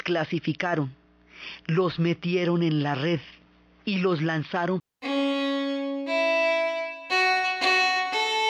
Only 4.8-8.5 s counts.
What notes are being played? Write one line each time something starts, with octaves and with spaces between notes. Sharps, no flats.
C#4
E4
F#4
F#4
A4